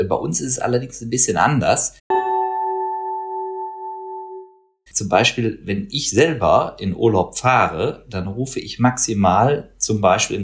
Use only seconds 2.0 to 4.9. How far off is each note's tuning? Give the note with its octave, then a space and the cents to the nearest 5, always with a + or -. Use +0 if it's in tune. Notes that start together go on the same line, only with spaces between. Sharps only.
F#4 +35 A5 +0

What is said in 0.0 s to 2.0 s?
Bei uns ist es allerdings ein bisschen anders.